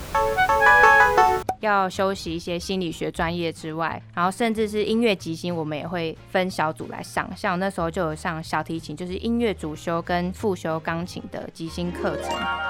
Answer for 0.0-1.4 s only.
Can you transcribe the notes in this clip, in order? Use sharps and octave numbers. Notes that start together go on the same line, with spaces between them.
A4 C#5
F#5
A4 C#5
G#5
B4 D5
A4 C#5
G#4 B4
F#4 A4